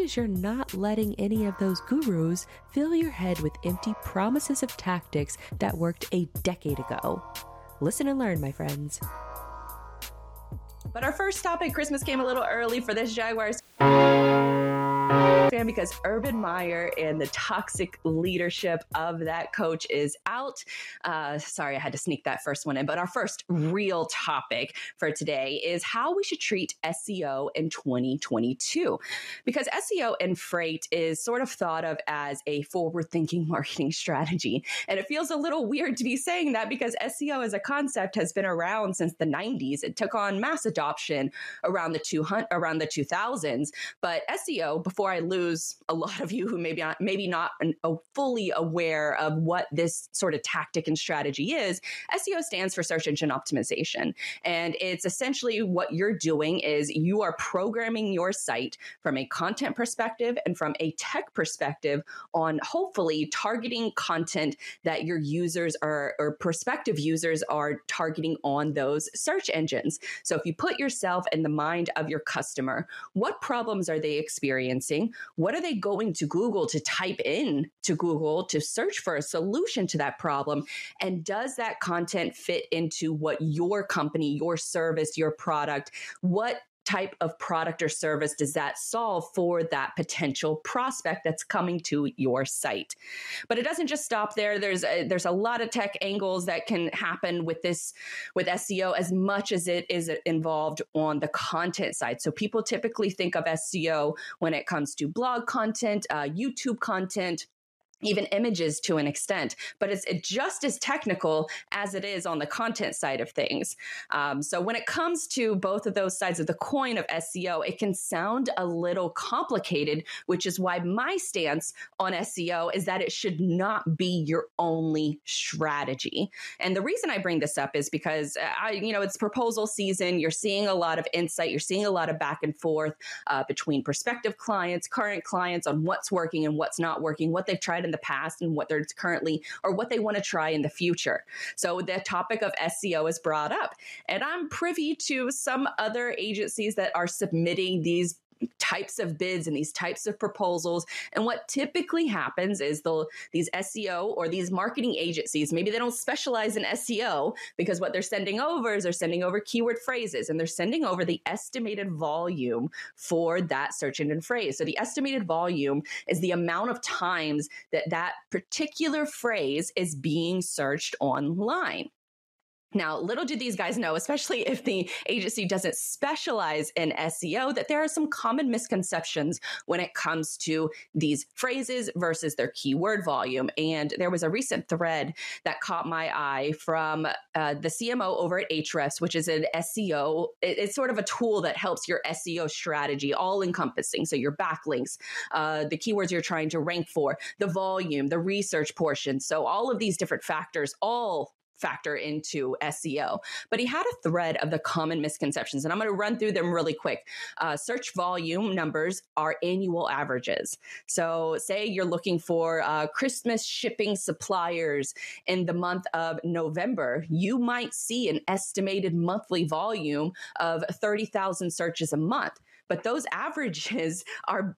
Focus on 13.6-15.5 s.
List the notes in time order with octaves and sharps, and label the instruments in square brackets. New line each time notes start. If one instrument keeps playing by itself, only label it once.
[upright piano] C#3 [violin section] A#3 F4 G#4 C#5 F5
[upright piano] C#3 [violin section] C#4 G4 A#4